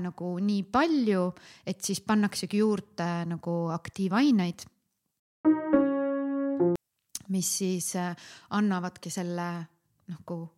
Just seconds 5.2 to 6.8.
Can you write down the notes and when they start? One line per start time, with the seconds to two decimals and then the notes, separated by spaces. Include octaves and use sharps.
5.45 D#4
5.73 C#4
6.60 F3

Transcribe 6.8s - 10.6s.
mis siis äh, annavadki selle nagu